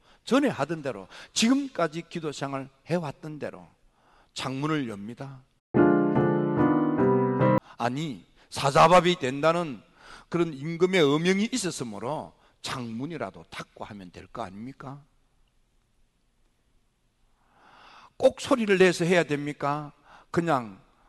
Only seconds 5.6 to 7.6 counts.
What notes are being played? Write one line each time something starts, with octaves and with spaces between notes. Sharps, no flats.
D3 F3 G#3 D4 F4
D3 F3 G#3 D4
D#3 B3 D4 F4
C3 G3 B3
C3 D#3 G3 C4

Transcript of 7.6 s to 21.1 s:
아니 사자밥이 된다는 그런 임금의 어명이 있었으므로 창문이라도 닫고 하면 될 거 아닙니까? 꼭 소리를 내서 해야 됩니까? 그냥